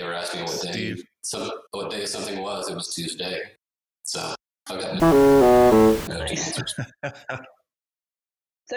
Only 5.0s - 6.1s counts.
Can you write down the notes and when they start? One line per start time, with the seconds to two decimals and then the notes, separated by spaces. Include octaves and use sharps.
5.02 E3
5.12 C#3
5.41 B2
5.71 A2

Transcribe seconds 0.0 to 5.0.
ever ask me what Steve. day, some, what day something was, it was Tuesday. So I've got